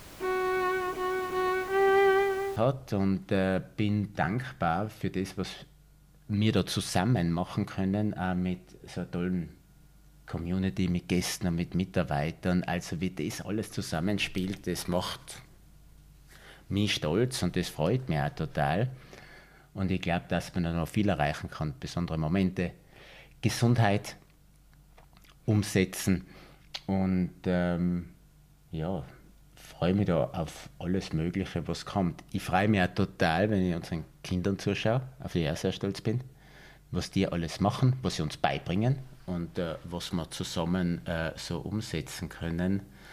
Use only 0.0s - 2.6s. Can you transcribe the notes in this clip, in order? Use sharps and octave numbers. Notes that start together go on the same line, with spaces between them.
F#4
F#4
F#4
G4